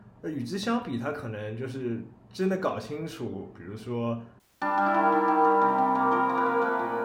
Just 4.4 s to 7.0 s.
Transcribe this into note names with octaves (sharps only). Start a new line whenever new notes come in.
G3 D4
G3
E4
D#3
D#3
D#3
G3
C3
C3
A#3
F3 A#4
A#3
B4
A#3
A3 B4
A#2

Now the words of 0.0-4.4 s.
那与之相比，他可能就是真的搞清楚，比如说，